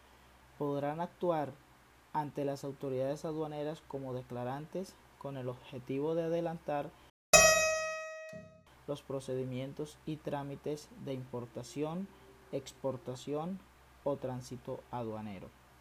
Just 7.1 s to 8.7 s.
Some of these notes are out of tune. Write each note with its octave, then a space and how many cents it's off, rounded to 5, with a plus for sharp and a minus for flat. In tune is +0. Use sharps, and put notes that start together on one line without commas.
D#5 +30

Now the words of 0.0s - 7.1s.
Podrán actuar ante las autoridades aduaneras como declarantes con el objetivo de adelantar